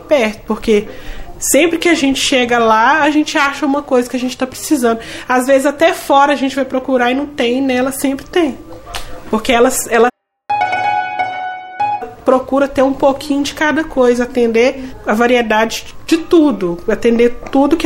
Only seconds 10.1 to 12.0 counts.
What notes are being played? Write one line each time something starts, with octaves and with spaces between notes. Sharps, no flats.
G#5
F#5
F#5
G#5
F#5
G#5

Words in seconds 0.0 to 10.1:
perto, porque sempre que a gente chega lá, a gente acha uma coisa que a gente está precisando. Às vezes até fora a gente vai procurar e não tem, nela sempre tem. Porque ela, ela